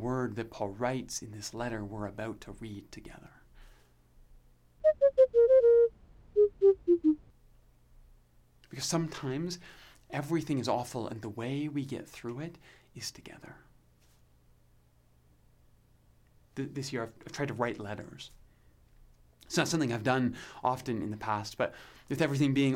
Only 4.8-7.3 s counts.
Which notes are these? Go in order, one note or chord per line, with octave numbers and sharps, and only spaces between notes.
D#5
C#5
C5
A#4
C5
A#4
G#4
G4
F4
D#4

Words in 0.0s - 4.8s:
word that Paul writes in this letter we're about to read together.